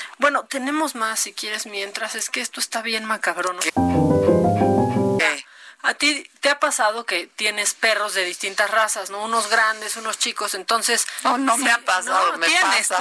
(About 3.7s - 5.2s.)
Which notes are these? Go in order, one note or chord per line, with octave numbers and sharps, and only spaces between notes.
F2 G5
D#3 B3 D4
G2 B4
F3 G#3 C5
G#2 F5
G3 C4 F4 G5
B2 G#5
G3 C4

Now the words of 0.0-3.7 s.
bueno, tenemos más si quieres mientras, es que esto está bien macabrón, o ¿Qué?